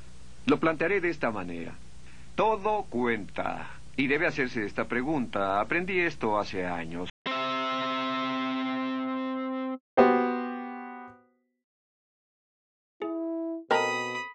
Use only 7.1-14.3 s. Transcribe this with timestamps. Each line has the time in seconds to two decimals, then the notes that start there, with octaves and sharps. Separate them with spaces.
7.27 C4 E5
9.97 B3 F#4 G4 C5
13.02 E4 G#4
13.71 B2 C4 A4 A#4 D#5 A#5 B5 D#6